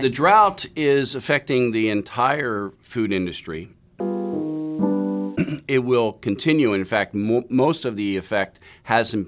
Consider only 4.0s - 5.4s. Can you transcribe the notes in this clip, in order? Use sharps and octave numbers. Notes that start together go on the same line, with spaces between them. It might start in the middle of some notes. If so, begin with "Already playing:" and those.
Already playing: G3 B3 F4 G#4
D#3
G3 B3 D4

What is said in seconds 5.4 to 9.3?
it will continue. In fact, mo- most of the effect hasn't